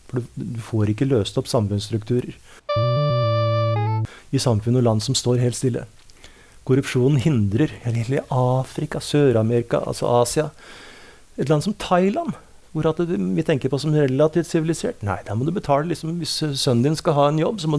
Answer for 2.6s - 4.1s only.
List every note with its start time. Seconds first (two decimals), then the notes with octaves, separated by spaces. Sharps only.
2.69 D5
2.76 A2
2.83 B2
2.97 D3
3.10 B2
3.23 A2
3.76 G#4
3.87 A4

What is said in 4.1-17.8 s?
i samfunn og land som står helt stille. Korrupsjonen hindrer egentlig Afrika, Sør-Amerika, altså Asia. Et land som Thailand hvor vi tenker på som relativt sivilisert. Nei, der må du betale liksom, Hvis sønnen din skal ha en jobb, så må